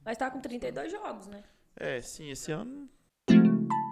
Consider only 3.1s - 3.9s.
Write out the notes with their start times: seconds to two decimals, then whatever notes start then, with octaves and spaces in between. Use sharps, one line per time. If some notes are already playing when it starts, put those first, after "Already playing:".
3.28 F3 G#3 A3 C4 E4 F#4
3.45 C#3
3.70 A5 B5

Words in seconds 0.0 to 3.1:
Mas tá com 32 jogos, né? É, sim, esse ano.